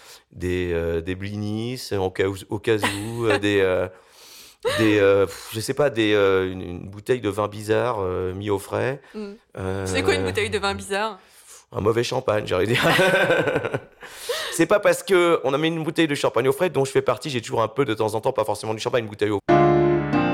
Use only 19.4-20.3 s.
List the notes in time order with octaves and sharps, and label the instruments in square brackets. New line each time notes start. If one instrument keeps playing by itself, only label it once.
[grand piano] D2 D3 G#3 D4 [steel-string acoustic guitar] F4
[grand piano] A#2 F3 C4 [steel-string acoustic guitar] D4